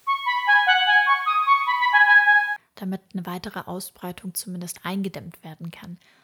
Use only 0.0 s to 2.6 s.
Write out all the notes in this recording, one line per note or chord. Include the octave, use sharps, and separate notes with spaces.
C#6
B5
G#5
F#5
G#5
C#6
D#6
C#6
B5
B5
G#5
G#5
G#5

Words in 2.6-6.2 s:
damit eine weitere Ausbreitung zumindest eingedämmt werden kann.